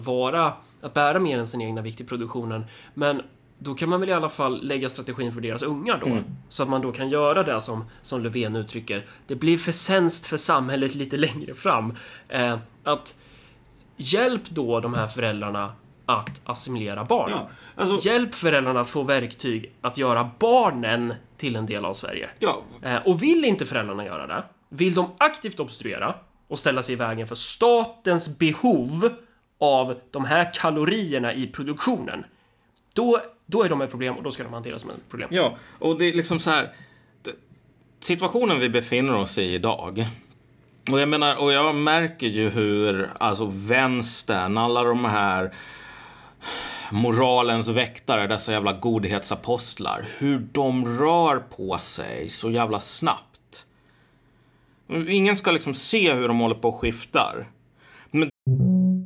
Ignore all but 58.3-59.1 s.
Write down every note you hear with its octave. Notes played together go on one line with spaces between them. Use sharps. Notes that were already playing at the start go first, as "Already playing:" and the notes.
C3
B2
F#3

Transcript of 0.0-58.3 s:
vara, att bära mer än sin egna vikt i produktionen. Men då kan man väl i alla fall lägga strategin för deras ungar då. Så att man då kan göra det som, som Löfven uttrycker. Det blir förtjänst för samhället lite längre fram. Eh, att Hjälp då de här föräldrarna att assimilera barnen. Ja, alltså- Hjälp föräldrarna att få verktyg att göra barnen till en del av Sverige. Ja, Eh, och vill inte föräldrarna göra det, vill de aktivt obstruera och ställa sig i vägen för statens behov av de här kalorierna i produktionen, då, då är de ett problem och då ska de hanteras som ett problem. Ja, och det är liksom så här. Situationen vi befinner oss i idag. Och jag menar, och jag märker ju hur, alltså vänstern, alla de här moralens väktare, dessa jävla godhetsapostlar, hur de rör på sig så jävla snabbt. Ingen ska liksom se hur de håller på och skiftar. Men